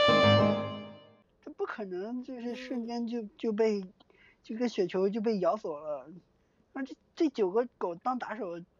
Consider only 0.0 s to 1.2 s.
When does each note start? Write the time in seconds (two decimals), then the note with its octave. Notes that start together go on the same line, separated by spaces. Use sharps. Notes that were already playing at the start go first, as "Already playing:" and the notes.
Already playing: D5
0.08 D#3 G#3 C4
0.23 G#2
0.38 D#3 G#3 C4